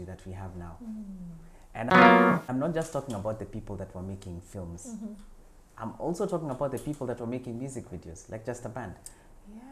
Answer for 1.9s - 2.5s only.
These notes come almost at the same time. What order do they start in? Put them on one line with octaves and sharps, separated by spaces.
F#3 B3 F4 A#3